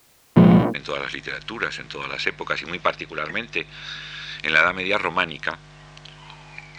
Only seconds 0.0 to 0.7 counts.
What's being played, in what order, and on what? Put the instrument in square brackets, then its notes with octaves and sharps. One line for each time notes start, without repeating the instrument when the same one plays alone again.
[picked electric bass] C2 A#2 F3 G#3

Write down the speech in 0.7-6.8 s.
en todas las literaturas, en todas las épocas y muy particularmente en la Edad Media románica,